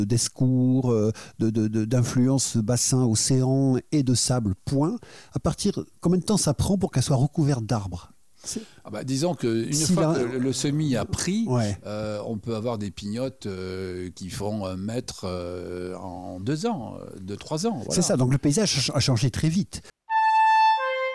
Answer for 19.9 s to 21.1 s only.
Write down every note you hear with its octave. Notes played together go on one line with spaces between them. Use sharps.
A5
C5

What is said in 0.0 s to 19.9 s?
d'escours, euh, de- de- d'influence bassin, océan et de sable point, à partir combien de temps ça prend pour qu'elle soit recouverte d'arbres? Ah bah, disons qu'une Si fois la- que le, semis a pris, Ouais. euh, on peut avoir des pignottes euh, qui font un mètre euh, en deux ans, deux, trois ans. voilà. C'est ça, donc le paysage a ch- a changé très vite.